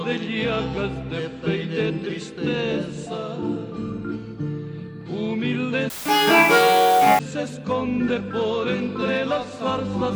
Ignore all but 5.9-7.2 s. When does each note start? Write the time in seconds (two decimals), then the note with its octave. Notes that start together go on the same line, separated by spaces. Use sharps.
6.05 D4 G#4
6.27 A3 E4
6.49 F#3 F#4 A#4
7.01 C#3 G#3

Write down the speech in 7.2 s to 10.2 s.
se esconde por entre las zarzas